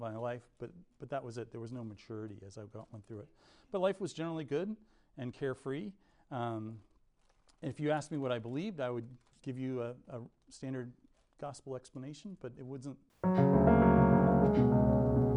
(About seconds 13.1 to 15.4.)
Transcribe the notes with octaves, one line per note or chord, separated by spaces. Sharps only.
F#3
C#3
D2
A#3
F#3
C#3
D2
A#3
G#3
B2
C#2
C#4
G#3
B2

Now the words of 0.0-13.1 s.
my life, but, but that was it. There was no maturity as I went through it. But life was generally good and carefree. Um, if you asked me what I believed, I would give you a, a standard gospel explanation, but it wasn't